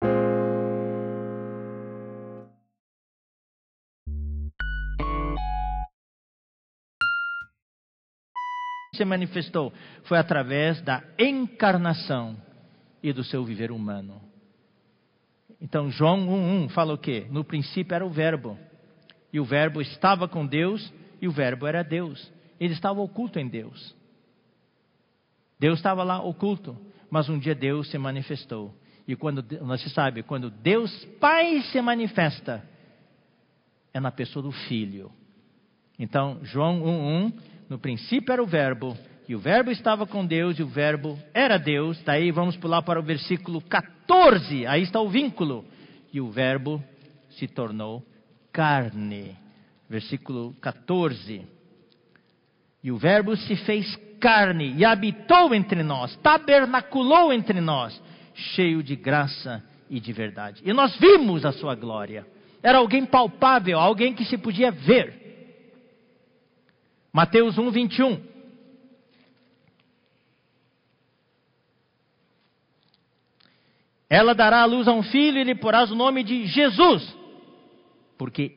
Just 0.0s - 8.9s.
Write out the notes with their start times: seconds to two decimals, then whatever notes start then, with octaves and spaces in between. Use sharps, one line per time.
0.02 A#2 G#3 C4
4.07 D2
4.60 G1 F#6
5.00 D3 E3 C#6
5.37 F#5 G#5
7.01 F6
8.36 B5